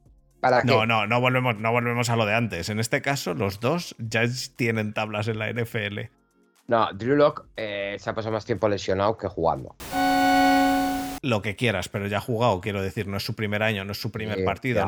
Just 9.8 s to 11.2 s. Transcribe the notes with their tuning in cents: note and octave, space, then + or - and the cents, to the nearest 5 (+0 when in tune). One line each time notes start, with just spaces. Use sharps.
C#4 -20 F#5 +0